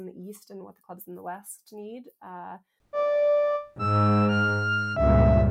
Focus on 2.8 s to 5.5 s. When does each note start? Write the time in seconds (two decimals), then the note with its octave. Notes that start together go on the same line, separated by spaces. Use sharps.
2.93 D5
3.79 G#2 E6
4.29 F6
4.96 C#2 G2 A#2 E5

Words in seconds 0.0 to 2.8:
in the east and what the clubs in the west need uh,